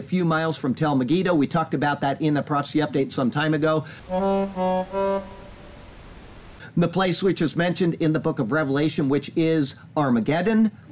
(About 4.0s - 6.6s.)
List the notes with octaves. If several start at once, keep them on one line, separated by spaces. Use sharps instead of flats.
F#3
G3
F#3
G3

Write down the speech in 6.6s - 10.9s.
The place which is mentioned in the book of Revelation, which is Armageddon.